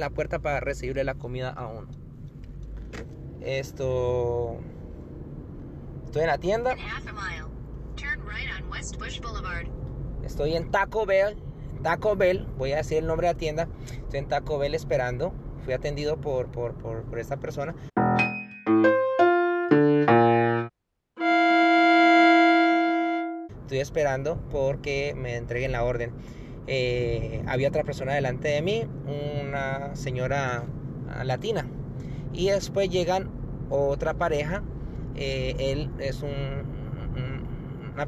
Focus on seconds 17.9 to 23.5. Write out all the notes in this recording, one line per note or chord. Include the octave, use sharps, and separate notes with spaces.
E1
D#7
A2
C5
F4
D3
A#2
E4 F5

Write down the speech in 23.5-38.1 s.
Estoy esperando porque me entreguen la orden. Eh, había otra persona delante de mí, una señora latina. Y después llegan otra pareja, eh, él es un, una